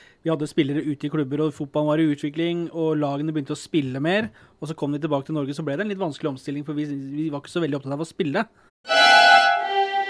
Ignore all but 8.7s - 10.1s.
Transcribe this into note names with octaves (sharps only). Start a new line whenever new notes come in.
E5 F5 G5 G#5 E6 F#6
G4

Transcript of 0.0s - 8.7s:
vi hadde spillere ute i klubber, og fotballen var i utvikling, og lagene begynte å spille mer. Og så kom de tilbake til Norge, så ble det en litt vanskelig omstilling, for vi, vi var ikke så veldig opptatt av å spille.